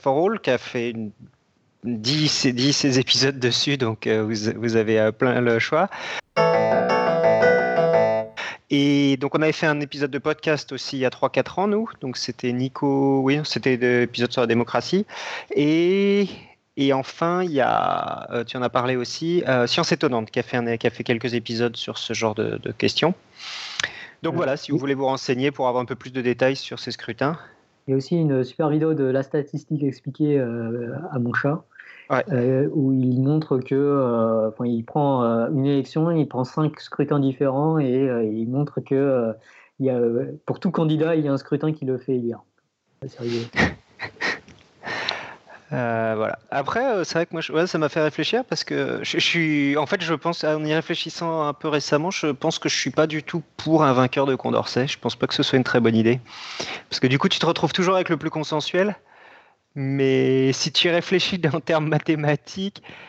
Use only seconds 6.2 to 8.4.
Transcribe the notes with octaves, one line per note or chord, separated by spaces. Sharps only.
E3 A4 C#5
A2
B1
B1 A4 C#5
E3
A2
B1 B4 D#5
B1
E3
A2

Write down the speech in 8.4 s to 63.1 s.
Et donc on avait fait un épisode de podcast aussi il y a 3-4 ans, nous. Donc c'était Nico, oui, c'était l'épisode sur la démocratie. Et et enfin, il y a, euh, tu en as parlé aussi, euh, Science étonnante qui a fait quelques épisodes sur ce genre de, questions. Donc voilà, si vous voulez vous renseigner pour avoir un peu plus de détails sur ces scrutins. Il y a aussi une super vidéo de la statistique expliquée euh, à mon chat, où il montre que, il prend une élection, il prend cinq scrutins différents et il montre que il y a, pour tout candidat, il y a un scrutin qui le fait élire. Euh, voilà. Après, euh, c'est vrai que moi, ça m'a fait réfléchir parce que je, suis, en fait, je pense, en y réfléchissant un peu récemment, je pense que je suis pas du tout pour un vainqueur de Condorcet. Je pense pas que ce soit une très bonne idée, parce que du coup, tu te retrouves toujours avec le plus consensuel. Mais si tu réfléchis en termes mathématiques,